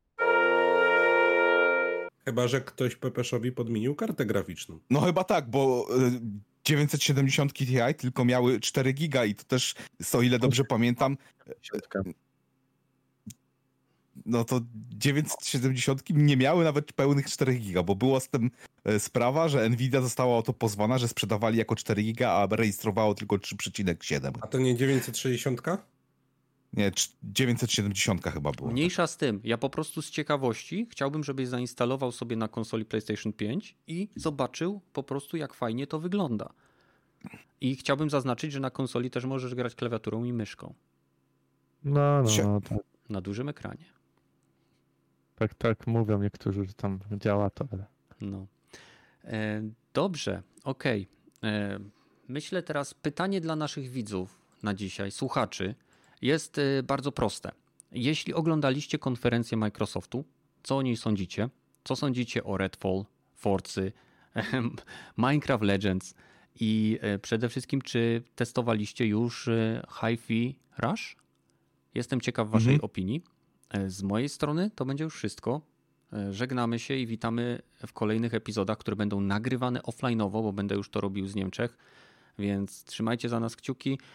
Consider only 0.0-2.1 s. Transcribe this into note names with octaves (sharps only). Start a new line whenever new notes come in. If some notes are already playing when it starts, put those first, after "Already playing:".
F2 A#4